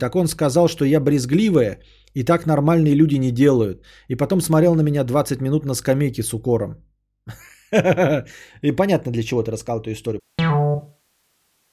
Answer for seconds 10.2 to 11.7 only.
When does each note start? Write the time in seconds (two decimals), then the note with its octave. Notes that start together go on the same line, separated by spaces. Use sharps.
10.39 E3
10.50 D3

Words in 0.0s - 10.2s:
Так он сказал, что я брезгливая, и так нормальные люди не делают. И потом смотрел на меня 20 минут на скамейке с укором. И понятно, для чего ты рассказал эту историю.